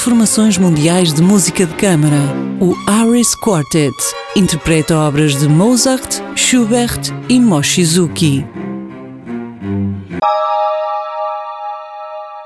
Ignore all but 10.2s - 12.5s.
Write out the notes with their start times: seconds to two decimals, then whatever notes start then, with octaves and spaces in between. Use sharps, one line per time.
10.22 D#5 G#5 A#5 D6 E6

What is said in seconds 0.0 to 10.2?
formações mundiais de música de câmara, o Aris Quartet. Interpreta obras de Mozart, Schubert e Mochizuki.